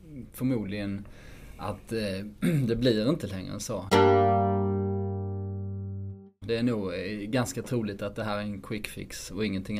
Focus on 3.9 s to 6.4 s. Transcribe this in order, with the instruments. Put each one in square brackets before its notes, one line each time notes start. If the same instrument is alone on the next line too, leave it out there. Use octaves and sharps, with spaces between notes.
[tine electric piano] G2 [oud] G3 A#3 D4